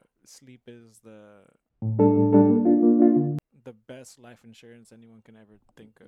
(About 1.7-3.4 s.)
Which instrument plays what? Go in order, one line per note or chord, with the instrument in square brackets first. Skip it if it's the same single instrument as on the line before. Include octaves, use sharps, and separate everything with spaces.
[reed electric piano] A2
G3 D4 A4
A2
G3 D4 A4
A#3
D4 F4
A#3
D4 F4
D3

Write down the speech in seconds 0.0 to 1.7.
sleep is the